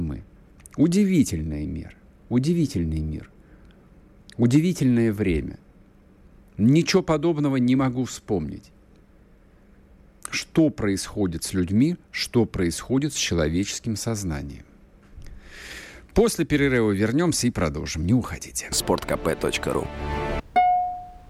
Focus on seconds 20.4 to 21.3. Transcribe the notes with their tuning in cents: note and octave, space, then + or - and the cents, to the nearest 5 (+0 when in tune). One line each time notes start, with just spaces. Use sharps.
F#5 -40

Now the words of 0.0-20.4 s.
и мы. Удивительная мера. Удивительный мир. Удивительное время. Ничего подобного не могу вспомнить. Что происходит с людьми, что происходит с человеческим сознанием. После перерыва вернемся и продолжим. Не уходите. Спорткп.ру